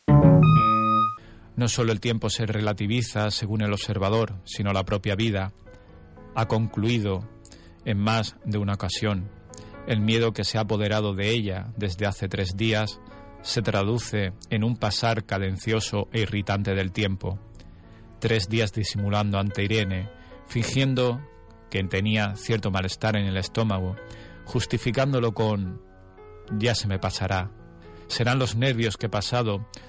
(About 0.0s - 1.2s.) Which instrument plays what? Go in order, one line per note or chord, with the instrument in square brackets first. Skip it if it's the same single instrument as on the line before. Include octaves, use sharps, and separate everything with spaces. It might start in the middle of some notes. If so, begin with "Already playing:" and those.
[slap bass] C#2 [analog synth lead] D3
[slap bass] D#1 G#1 [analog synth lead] F#2
[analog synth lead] D#6
[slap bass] A2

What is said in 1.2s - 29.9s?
No solo el tiempo se relativiza según el observador, sino la propia vida. Ha concluido en más de una ocasión. El miedo que se ha apoderado de ella desde hace tres días se traduce en un pasar cadencioso e irritante del tiempo. Tres días disimulando ante Irene, fingiendo que tenía cierto malestar en el estómago, justificándolo con ya se me pasará. Serán los nervios que he pasado